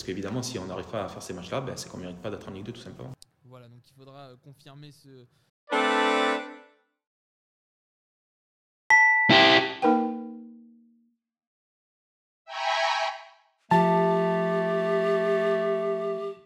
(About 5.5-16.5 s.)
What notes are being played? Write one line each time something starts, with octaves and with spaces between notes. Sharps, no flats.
A3 C4 D4 B4 D5
A5 B6
E4 G4
A#3 D#4 A#4 B4 G5
E5 G5 G#5 A#5 B5 C#6
F3 A3 G4 A5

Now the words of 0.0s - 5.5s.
qu'évidemment, si on n'arrive pas à faire ces matchs-là, bah, c'est qu'on ne mérite pas d'être en Ligue 2 tout simplement. Voilà, donc il faudra euh, confirmer ce,